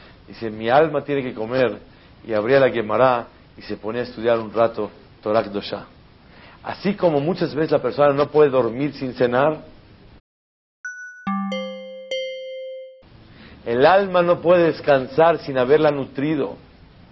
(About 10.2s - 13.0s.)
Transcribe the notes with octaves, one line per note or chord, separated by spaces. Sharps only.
F#6
G3
C5
C5